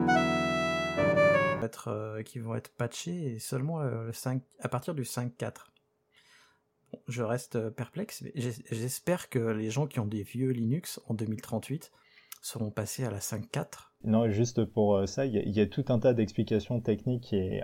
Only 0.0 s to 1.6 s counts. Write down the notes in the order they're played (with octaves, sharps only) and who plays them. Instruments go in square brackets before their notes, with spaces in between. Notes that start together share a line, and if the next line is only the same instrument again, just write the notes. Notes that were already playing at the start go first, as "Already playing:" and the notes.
Already playing: [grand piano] E2 D3 F#3 B3 E4
[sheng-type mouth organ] F#5
E5
[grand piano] A1 G2 D3 F#3 [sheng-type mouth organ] D5
[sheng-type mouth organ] D5
C#5